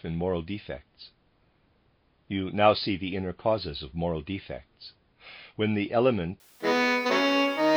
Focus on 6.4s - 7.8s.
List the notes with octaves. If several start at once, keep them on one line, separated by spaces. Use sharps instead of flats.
E3 G#3 B3
B3
F#3 A3 C#4
D#3 D#4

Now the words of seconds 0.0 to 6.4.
in moral defects. You now see the inner causes of moral defects when the element